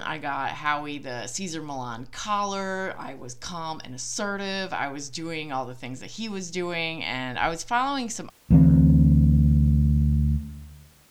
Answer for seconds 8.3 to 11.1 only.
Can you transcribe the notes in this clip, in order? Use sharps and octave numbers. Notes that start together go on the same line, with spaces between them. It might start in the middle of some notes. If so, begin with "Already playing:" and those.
D2 E3 C4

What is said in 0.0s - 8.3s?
I got Howie the Cesar Millan collar. I was calm and assertive. I was doing all the things that he was doing, and I was following some